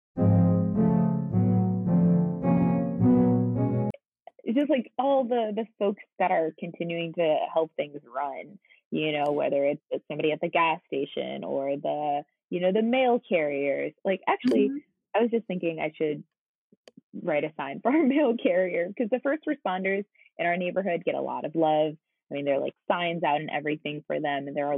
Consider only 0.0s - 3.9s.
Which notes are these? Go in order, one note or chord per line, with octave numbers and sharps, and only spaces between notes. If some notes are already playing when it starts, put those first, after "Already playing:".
G#2 F3 G#3 C4
C#3 F3 A3
A2 F#3 B3
D3 F3 A3 C4
C3 F3 A#3 C#4
A#2 F#3 B3
B2 G#3 C#4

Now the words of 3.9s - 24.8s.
it's just like all the the folks that are continuing to help things run, you know, whether it's, it's somebody at the gas station or the you know the mail carriers. Like actually, Mhm. I was just thinking I should write a sign for our mail carrier because the first responders in our neighborhood get a lot of love. I mean, there are like signs out and everything for them, and there are a